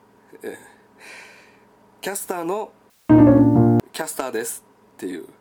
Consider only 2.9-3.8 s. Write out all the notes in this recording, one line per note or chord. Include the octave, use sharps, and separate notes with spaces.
A#2 D#4
D4
C#4
D4
A#2